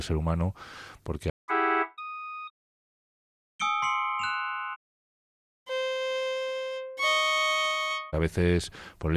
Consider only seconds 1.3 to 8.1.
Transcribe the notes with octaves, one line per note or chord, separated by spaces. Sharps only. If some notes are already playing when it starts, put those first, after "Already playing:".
E4 G4 G#4 E5 F#5
D#6
G#5 D#6 E6 C#7 D7 G7
C6 C7 C#7 F#7
F#6 E7 F7
C5
D#5 C#6